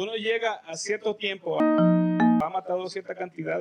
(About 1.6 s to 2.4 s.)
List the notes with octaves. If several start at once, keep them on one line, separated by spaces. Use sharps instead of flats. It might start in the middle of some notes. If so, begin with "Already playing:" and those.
Already playing: A#3 D#4 D#5
F3
A#3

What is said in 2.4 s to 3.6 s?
ha matado cierta cantidad